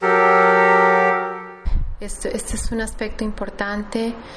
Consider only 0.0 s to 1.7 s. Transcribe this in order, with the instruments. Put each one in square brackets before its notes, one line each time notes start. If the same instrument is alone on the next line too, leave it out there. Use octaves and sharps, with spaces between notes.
[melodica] F#3 G4 A4 A#4